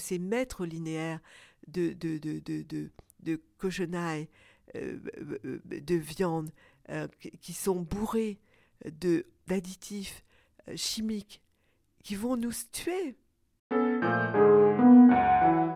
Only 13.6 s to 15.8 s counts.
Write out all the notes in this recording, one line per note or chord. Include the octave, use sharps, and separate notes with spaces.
B3 C#4 A4
A#2 F3 A3 G6
G#2 D3 G#3 G#4
A#3 B3
C#2 F#2 F#5
E3 F#3 E4